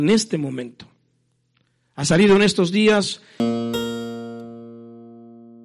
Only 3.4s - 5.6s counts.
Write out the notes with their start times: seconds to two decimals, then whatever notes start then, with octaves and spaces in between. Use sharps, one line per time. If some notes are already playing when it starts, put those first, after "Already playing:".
Already playing: A#2
3.74 A#4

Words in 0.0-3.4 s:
en este momento. Ha salido en estos días,